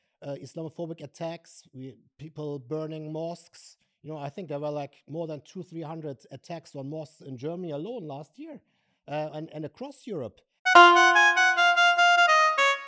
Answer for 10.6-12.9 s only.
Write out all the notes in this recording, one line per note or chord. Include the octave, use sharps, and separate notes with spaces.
F#5
F4 F5
F#5
G#5
F#5
F5
F5
F5
F5
D#5
C#5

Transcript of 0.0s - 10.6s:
uh, Islamophobic attacks, we, people burning mosques. You know, I think there were like more than two, three hundred attacks on mosques in Germany alone last year, uh, and and across Europe.